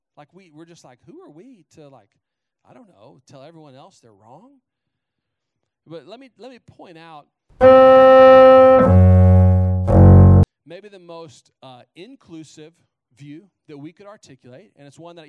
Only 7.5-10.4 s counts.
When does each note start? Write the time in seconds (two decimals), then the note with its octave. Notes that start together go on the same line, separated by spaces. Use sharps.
7.62 C4
8.83 F#2
9.88 F#1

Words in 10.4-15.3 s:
maybe the most uh, inclusive view that we could articulate, and it's one that I